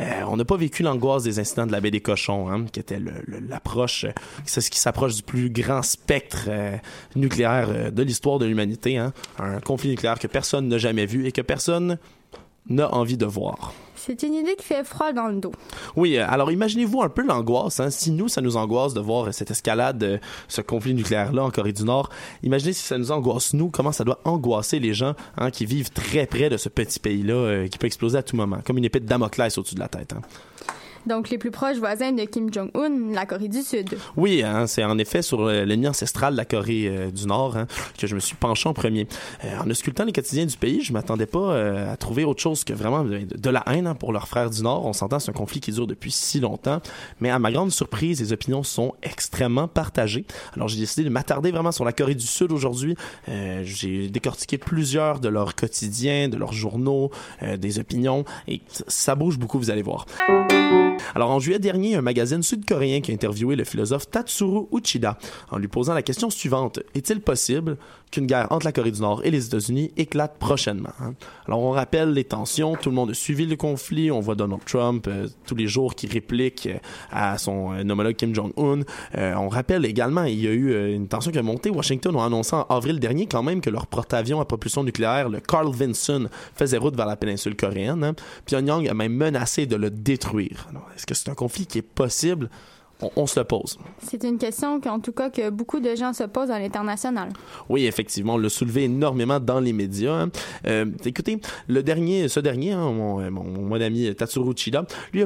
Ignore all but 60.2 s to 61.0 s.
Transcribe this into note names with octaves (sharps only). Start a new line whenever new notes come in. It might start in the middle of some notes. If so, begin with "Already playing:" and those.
Already playing: F#4
G3
G3 D4
F#3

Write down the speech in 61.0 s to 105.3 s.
Alors en juillet dernier, un magazine sud-coréen qui a interviewé le philosophe Tatsuro Uchida en lui posant la question suivante. Est-il possible qu'une guerre entre la Corée du Nord et les États-Unis éclate prochainement? hein? Alors on rappelle les tensions, tout le monde a suivi le conflit, on voit Donald Trump euh, tous les jours qui réplique euh, à son euh, homologue Kim Jong-un. Euh, on rappelle également, il y a eu une tension qui a monté. Washington a annoncé en avril dernier quand même que leur porte-avions à propulsion nucléaire, le Carl Vinson, faisait route vers la péninsule coréenne. Hein. Pyongyang a même menacé de le détruire. Est-ce que c'est un conflit qui est possible? On, on se le pose. C'est une question qu'en tout cas que beaucoup de gens se posent à l'international. Oui, effectivement, on l'a soulevé énormément dans les médias. hein. Euh, écoutez, le dernier, ce dernier, hein, mon, mon, mon ami Tatsuro Uchida, lui a